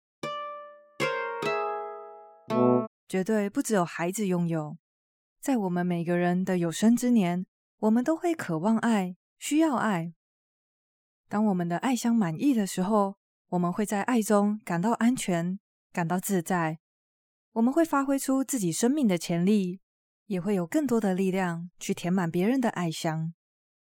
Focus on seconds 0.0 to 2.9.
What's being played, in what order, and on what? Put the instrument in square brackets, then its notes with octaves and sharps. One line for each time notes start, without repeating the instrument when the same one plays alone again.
[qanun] D5
A#4 C5 C#5
G#4 E5
[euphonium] B2 [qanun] A3